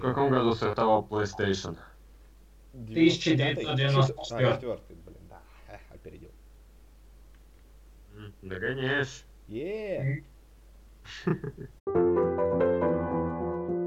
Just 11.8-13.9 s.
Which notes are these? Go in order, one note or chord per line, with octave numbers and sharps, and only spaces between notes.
G4
F2 F4 A4
G4 B4
F2
B4 D5
F2 B4
A4 C5
E2 B4 D5
E2
F3
F3